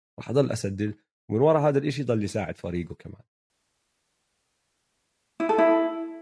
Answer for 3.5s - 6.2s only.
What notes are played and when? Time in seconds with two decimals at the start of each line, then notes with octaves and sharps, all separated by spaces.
5.40 E4
5.49 A4
5.58 E4